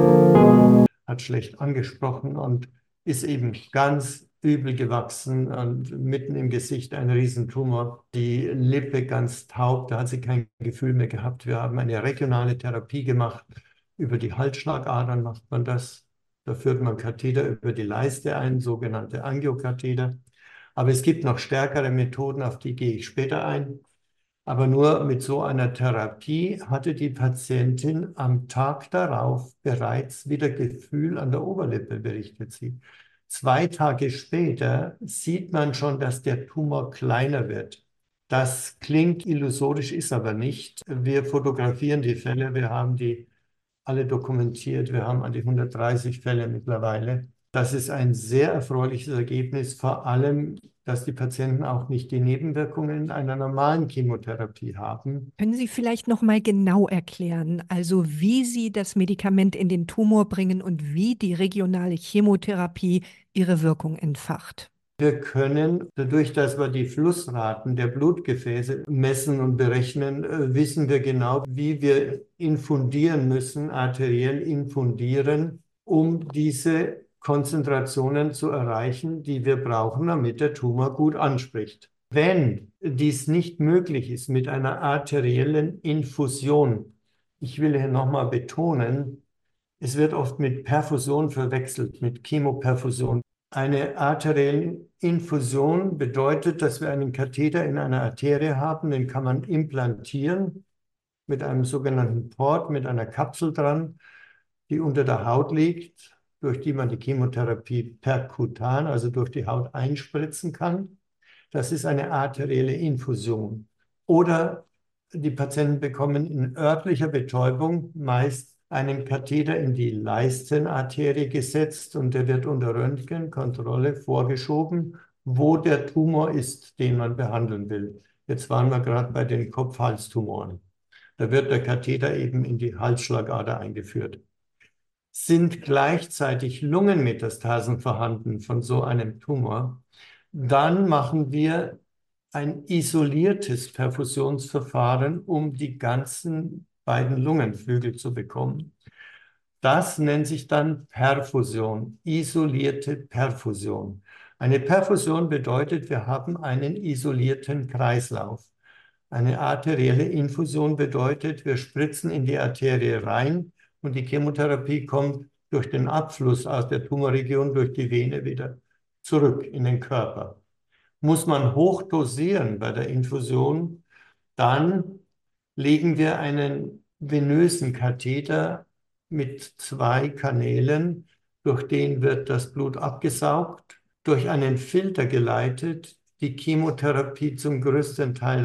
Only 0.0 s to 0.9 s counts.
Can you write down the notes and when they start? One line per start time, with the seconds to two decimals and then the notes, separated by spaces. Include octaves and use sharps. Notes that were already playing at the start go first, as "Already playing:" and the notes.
Already playing: D3 F3 A#3
0.35 B2 G#3 G#4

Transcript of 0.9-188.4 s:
hat schlecht angesprochen und ist eben ganz übel gewachsen und mitten im Gesicht ein Riesentumor, die Lippe ganz taub, da hat sie kein Gefühl mehr gehabt. Wir haben eine regionale Therapie gemacht. Über die Halsschlagadern macht man das. Da führt man Katheter über die Leiste ein, sogenannte Angiokatheter. Aber es gibt noch stärkere Methoden, auf die gehe ich später ein. Aber nur mit so einer Therapie hatte die Patientin am Tag darauf bereits wieder Gefühl an der Oberlippe, berichtet sie. Zwei Tage später sieht man schon, dass der Tumor kleiner wird. Das klingt illusorisch, ist aber nicht. Wir fotografieren die Fälle, wir haben die alle dokumentiert, wir haben an die 130 Fälle mittlerweile. Das ist ein sehr erfreuliches Ergebnis, vor allem, dass die Patienten auch nicht die Nebenwirkungen einer normalen Chemotherapie haben. Können Sie vielleicht noch mal genau erklären, also wie Sie das Medikament in den Tumor bringen und wie die regionale Chemotherapie ihre Wirkung entfacht? Wir können, dadurch, dass wir die Flussraten der Blutgefäße messen und berechnen, äh, wissen wir genau, wie wir infundieren müssen, arteriell infundieren, um diese Konzentrationen zu erreichen, die wir brauchen, damit der Tumor gut anspricht. Wenn dies nicht möglich ist mit einer arteriellen Infusion, ich will hier nochmal betonen, es wird oft mit Perfusion verwechselt, mit Chemoperfusion. Eine arterielle Infusion bedeutet, dass wir einen Katheter in einer Arterie haben, den kann man implantieren mit einem sogenannten Port, mit einer Kapsel dran, die unter der Haut liegt durch die man die Chemotherapie perkutan, also durch die Haut einspritzen kann. Das ist eine arterielle Infusion. Oder die Patienten bekommen in örtlicher Betäubung meist einen Katheter in die Leistenarterie gesetzt und der wird unter Röntgenkontrolle vorgeschoben, wo der Tumor ist, den man behandeln will. Jetzt waren wir gerade bei den Kopf-Hals-Tumoren. Da wird der Katheter eben in die Halsschlagader eingeführt sind gleichzeitig Lungenmetastasen vorhanden von so einem Tumor, dann machen wir ein isoliertes Perfusionsverfahren, um die ganzen beiden Lungenflügel zu bekommen. Das nennt sich dann Perfusion, isolierte Perfusion. Eine Perfusion bedeutet, wir haben einen isolierten Kreislauf. Eine arterielle Infusion bedeutet, wir spritzen in die Arterie rein, und die Chemotherapie kommt durch den Abfluss aus der Tumorregion durch die Vene wieder zurück in den Körper. Muss man hoch dosieren bei der Infusion, dann legen wir einen venösen Katheter mit zwei Kanälen, durch den wird das Blut abgesaugt, durch einen Filter geleitet, die Chemotherapie zum größten Teil